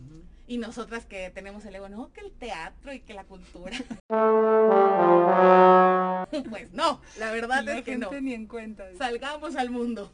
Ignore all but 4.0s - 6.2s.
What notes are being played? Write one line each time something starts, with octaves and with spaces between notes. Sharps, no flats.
A3
A3
G3
F3
F#3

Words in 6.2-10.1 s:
pues no, la verdad La es que gente no. ni en cuenta. Salgamos al mundo.